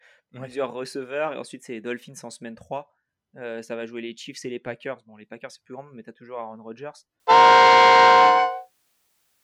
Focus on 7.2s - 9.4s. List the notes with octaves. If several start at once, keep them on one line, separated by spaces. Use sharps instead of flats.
A#4 C5 F#5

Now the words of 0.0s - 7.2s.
plusieurs receveurs. Et ensuite, c'est les Dolphins en semaine 3. Euh, ça va jouer les Chiefs et les Packers. Bon, les Packers, c'est plus grand, mais tu as toujours Aaron Rodgers.